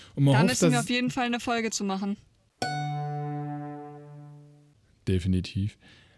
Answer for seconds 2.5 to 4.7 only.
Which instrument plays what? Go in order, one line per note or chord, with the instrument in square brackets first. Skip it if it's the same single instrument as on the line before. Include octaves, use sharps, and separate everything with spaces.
[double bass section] D3 [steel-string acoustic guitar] F#5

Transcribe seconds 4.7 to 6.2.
Definitiv.